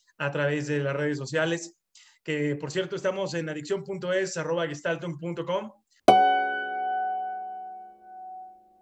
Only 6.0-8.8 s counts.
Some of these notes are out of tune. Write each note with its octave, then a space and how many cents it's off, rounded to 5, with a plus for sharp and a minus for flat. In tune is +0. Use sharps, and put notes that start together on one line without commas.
F#5 +15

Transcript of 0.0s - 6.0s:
a través de las redes sociales que por cierto estamos en adicción.es, arroba gestaltung.com,